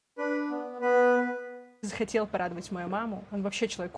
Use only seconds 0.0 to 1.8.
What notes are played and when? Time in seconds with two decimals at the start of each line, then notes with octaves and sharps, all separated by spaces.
0.18 D4 B4
0.50 B3
0.81 B3 B4